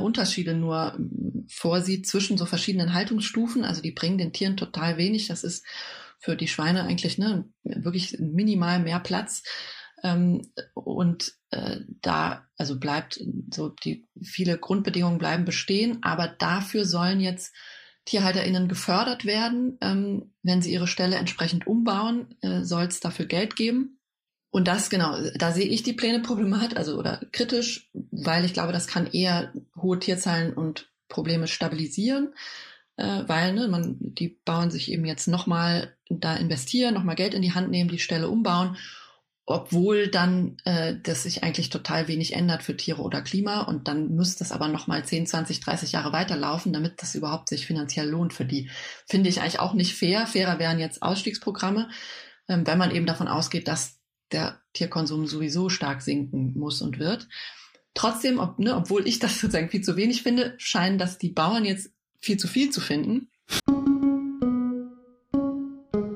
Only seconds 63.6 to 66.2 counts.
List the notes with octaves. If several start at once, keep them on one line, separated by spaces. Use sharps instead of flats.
C#4
C#4
C#4
B3
C#4
G#3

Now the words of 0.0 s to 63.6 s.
Unterschiede nur vorsieht zwischen so verschiedenen Haltungsstufen. Also die bringen den Tieren total wenig. Das ist für die Schweine eigentlich ne, wirklich minimal mehr Platz. Ähm, und äh, da also bleibt so die viele Grundbedingungen bleiben bestehen, aber dafür sollen jetzt TierhalterInnen gefördert werden. Ähm, wenn sie ihre Stelle entsprechend umbauen, äh, soll es dafür Geld geben. Und das, genau, da sehe ich die Pläne problematisch, also oder kritisch, weil ich glaube, das kann eher hohe Tierzahlen und Probleme stabilisieren, äh, weil ne, man, die Bauern sich eben jetzt nochmal da investieren, nochmal Geld in die Hand nehmen, die Stelle umbauen, obwohl dann äh, das sich eigentlich total wenig ändert für Tiere oder Klima und dann müsste es aber nochmal 10, 20, 30 Jahre weiterlaufen, damit das überhaupt sich finanziell lohnt für die. Finde ich eigentlich auch nicht fair. Fairer wären jetzt Ausstiegsprogramme, ähm, wenn man eben davon ausgeht, dass der Tierkonsum sowieso stark sinken muss und wird. Trotzdem, ob, ne, obwohl ich das sozusagen viel zu wenig finde, scheinen das die Bauern jetzt viel zu viel zu finden.